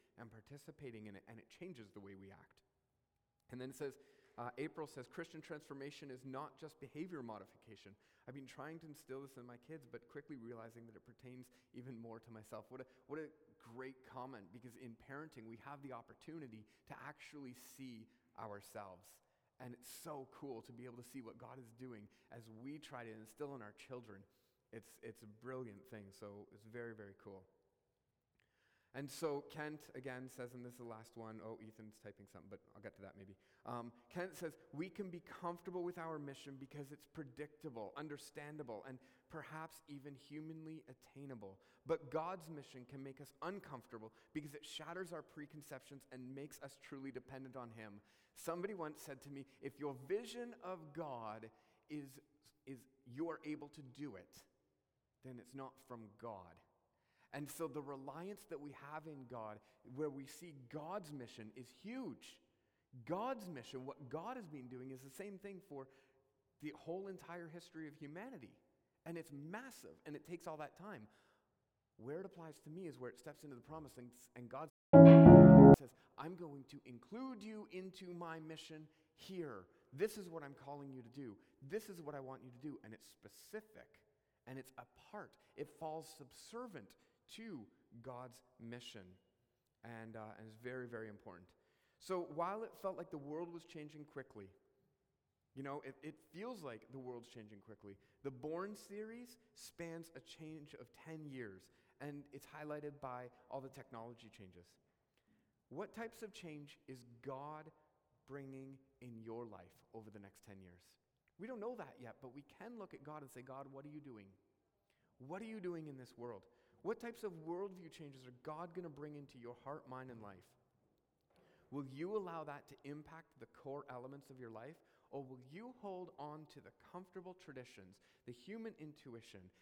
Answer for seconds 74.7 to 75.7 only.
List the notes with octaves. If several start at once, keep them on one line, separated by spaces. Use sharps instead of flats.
E3 C#4
C#2
C#3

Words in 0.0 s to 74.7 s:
and participating in it, and it changes the way we act. And then it says, uh, April says Christian transformation is not just behavior modification. I've been trying to instill this in my kids, but quickly realizing that it pertains even more to myself. What a, what a great comment, because in parenting, we have the opportunity to actually see ourselves. And it's so cool to be able to see what God is doing as we try to instill in our children. It's, it's a brilliant thing, so it's very, very cool. And so Kent again says, and this is the last one. Oh, Ethan's typing something, but I'll get to that maybe. Um, Kent says, we can be comfortable with our mission because it's predictable, understandable, and perhaps even humanly attainable. But God's mission can make us uncomfortable because it shatters our preconceptions and makes us truly dependent on Him. Somebody once said to me, if your vision of God is, is you are able to do it, then it's not from God. And so the reliance that we have in God, where we see God's mission, is huge. God's mission, what God has been doing, is the same thing for the whole entire history of humanity. And it's massive, and it takes all that time. Where it applies to me is where it steps into the promise, and, and God